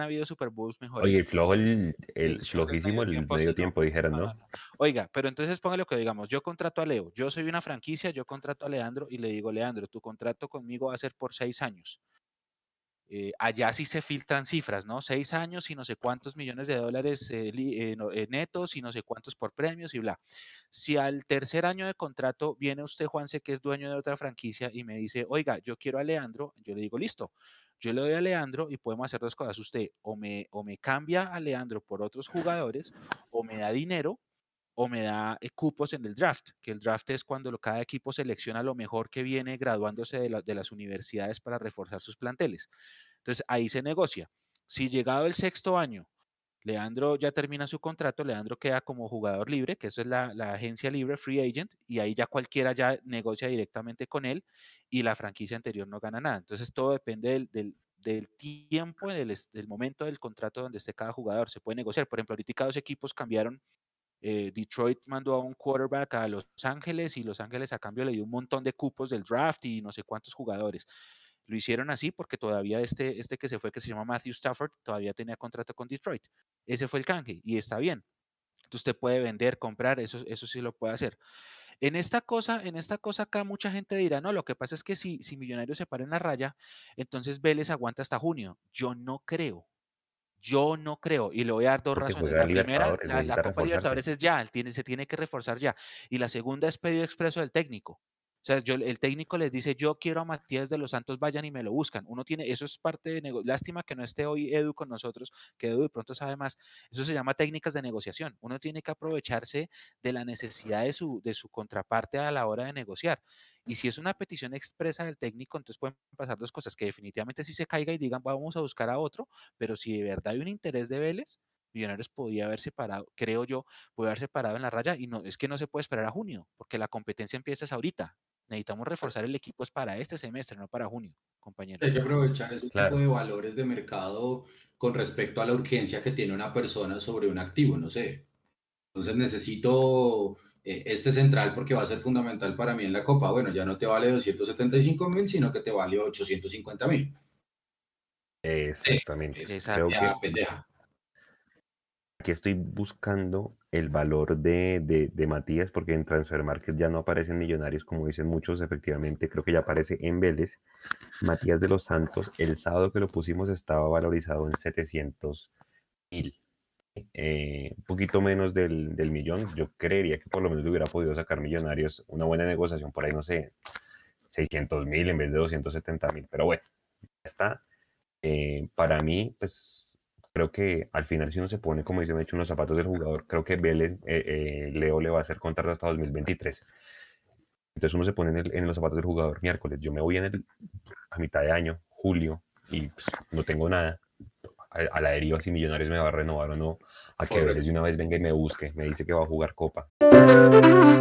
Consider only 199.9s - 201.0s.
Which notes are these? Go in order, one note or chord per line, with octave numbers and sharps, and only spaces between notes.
D4
C3 C4 D5
C5
B4
A4
E4
F#4
D4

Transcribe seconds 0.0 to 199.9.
habido Super Bowls mejores. Oye, flojo el, el, flojísimo el medio tiempo, dijeron, ¿no? Oiga, pero entonces póngale lo que digamos, yo contrato a Leo, yo soy una franquicia, yo contrato a Leandro y le digo, Leandro, tu contrato conmigo va a ser por seis años. Eh, allá sí se filtran cifras, ¿no? Seis años y no sé cuántos millones de dólares eh, eh, netos y no sé cuántos por premios y bla. Si al tercer año de contrato viene usted, Juanse, que es dueño de otra franquicia y me dice, oiga, yo quiero a Leandro, yo le digo, listo, yo le doy a Leandro y podemos hacer dos cosas. Usted o me, o me cambia a Leandro por otros jugadores o me da dinero o me da cupos en el draft, que el draft es cuando cada equipo selecciona lo mejor que viene graduándose de, las universidades para reforzar sus planteles. Entonces ahí se negocia. Si llegado el sexto año, Leandro ya termina su contrato, Leandro queda como jugador libre, que eso es la, agencia libre, free agent, y ahí ya cualquiera ya negocia directamente con él y la franquicia anterior no gana nada. Entonces todo depende del, tiempo, del, del, momento del contrato donde esté cada jugador. Se puede negociar. Por ejemplo, ahorita dos equipos cambiaron eh, Detroit mandó a un quarterback a Los Ángeles y Los Ángeles a cambio le dio un montón de cupos del draft y no sé cuántos jugadores. Lo hicieron así porque todavía este, este que se fue, que se llama Matthew Stafford, todavía tenía contrato con Detroit. Ese fue el canje y está bien. Usted puede vender, comprar, eso, eso sí lo puede hacer. En esta cosa, en esta cosa acá mucha gente dirá, no, lo que pasa es que si, si Millonarios se para en la raya, entonces Vélez aguanta hasta junio. Yo no creo. Yo no creo, y le voy a dar dos razones. La primera, la, Copa Libertadores es ya, tiene, se tiene que reforzar ya. Y la segunda es pedido expreso del técnico. O sea, yo, el técnico les dice, yo quiero a Matías de los Santos, vayan y me lo buscan. Uno tiene, eso es parte de negocio. Lástima que no esté hoy Edu con nosotros, que Edu de pronto sabe más. Eso se llama técnicas de negociación. Uno tiene que aprovecharse de la necesidad de su, de su contraparte a la hora de negociar. Y si es una petición expresa del técnico, entonces pueden pasar dos cosas, que definitivamente si se caiga y digan, vamos a buscar a otro, pero si de verdad hay un interés de Vélez, Millonarios podía haberse parado, creo yo, puede haberse parado en la raya y no es que no se puede esperar a junio, porque la competencia empieza ahorita. Necesitamos reforzar el equipo es para este semestre, no para junio, compañero. Hay que aprovechar ese tipo de valores de mercado con respecto a la urgencia que tiene una persona sobre un activo, no sé. Entonces necesito eh, este central porque va a ser fundamental para mí en la Copa. Bueno, ya no te vale 275 mil, sino que te vale 850 mil. Exactamente. pendeja. Aquí estoy buscando el valor de, Matías, porque en Transfer Market ya no aparecen millonarios, como dicen muchos, efectivamente, creo que ya aparece en Vélez. Matías de los Santos, el sábado que lo pusimos estaba valorizado en 700 mil. eh, un poquito menos del, del, millón. Yo creería que por lo menos hubiera podido sacar millonarios una buena negociación por ahí, no sé, 600 mil en vez de 270 mil. Pero bueno, ya está. Eh, para mí, pues creo que al final si uno se pone, como dice, me he hecho unos zapatos del jugador, creo que Vélez, eh, Leo le va a hacer contrato hasta 2023. Entonces uno se pone en, los zapatos del jugador miércoles. Yo me voy en el, a mitad de año, julio, y pues, no tengo nada. A, la deriva si Millonarios me va a renovar o no. A que Vélez de una vez venga y me busque, me dice que va a jugar Copa.